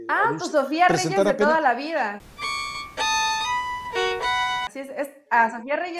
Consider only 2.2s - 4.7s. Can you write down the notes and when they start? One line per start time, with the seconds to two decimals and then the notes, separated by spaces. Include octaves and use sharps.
2.38 C#6 D6
2.97 A5 D#6
3.46 B5
3.92 F#4 A#4
4.21 F#5 B5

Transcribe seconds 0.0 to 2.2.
ah, pues Sofía Reyes de toda la vida.